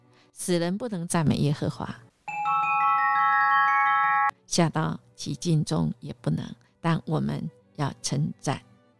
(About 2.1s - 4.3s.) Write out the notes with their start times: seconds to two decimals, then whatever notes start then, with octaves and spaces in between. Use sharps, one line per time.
2.28 G#5 E7
2.45 C#6 E6 E7
2.63 G#5 D#7
2.80 C#6 E6 B6
2.98 G#5 A#6
3.15 C#6 E6 G#6
3.33 G#5 A#6
3.41 G#6
3.50 C#6 E6 A#6
3.68 G#5 C#7
3.85 C#6 E6 B6
4.03 G#5 A#6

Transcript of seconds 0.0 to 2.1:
死人不能赞美耶和华，